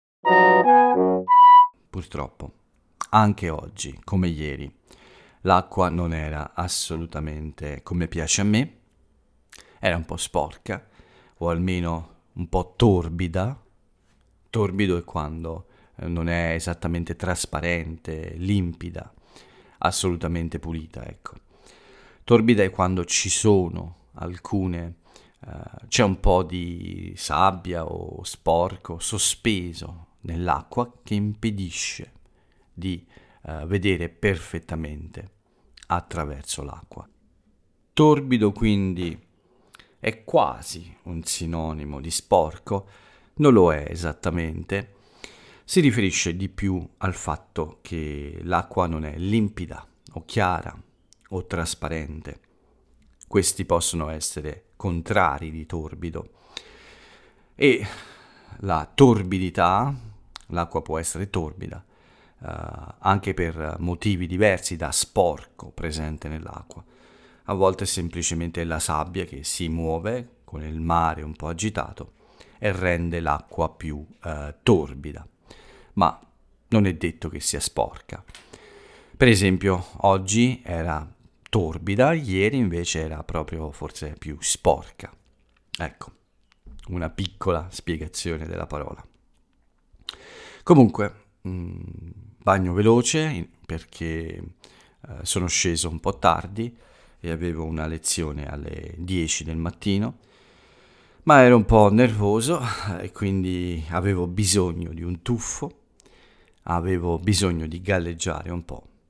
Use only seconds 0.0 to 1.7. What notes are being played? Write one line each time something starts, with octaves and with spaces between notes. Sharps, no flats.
G2 F3 F#3 B4 D#5 A#5
B3 G#5
F#2
B5